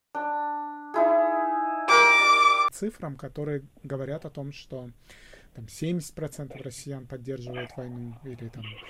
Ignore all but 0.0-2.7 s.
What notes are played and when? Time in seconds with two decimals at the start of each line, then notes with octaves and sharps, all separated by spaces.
0.15 D4
0.94 D#4 E4 G#4
1.89 G4 A#4 C5 D6
2.18 D5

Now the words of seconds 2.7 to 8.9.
цифрам, которые говорят о том, что там 70% россиян поддерживают войну, или там